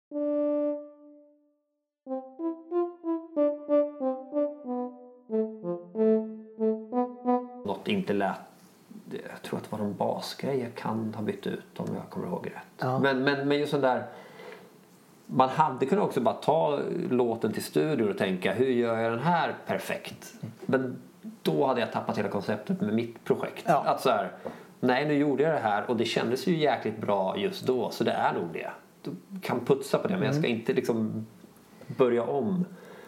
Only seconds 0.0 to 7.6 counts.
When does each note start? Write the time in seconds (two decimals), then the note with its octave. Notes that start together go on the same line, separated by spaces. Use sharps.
0.13 D4
2.07 C4
2.39 E4
2.72 F4
3.04 E4
3.36 D4
3.69 D4
4.01 C4
4.33 D4
4.65 B3
5.30 A3
5.63 F3
5.95 A3
6.59 A3
6.92 B3
7.25 B3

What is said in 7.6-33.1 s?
något inte lät jag tror att det var någon basgrej jag kan ha bytt ut om jag kommer ihåg rätt. Ja. Men, men, men just sån där man hade kunnat också bara ta låten till studio och tänka hur gör jag den här perfekt? Men då hade jag tappat hela konceptet med mitt projekt. Ja. Att så här, nej nu gjorde jag det här och det kändes ju jäkligt bra just då så det är nog det. Du kan putsa på det men jag ska inte liksom börja om.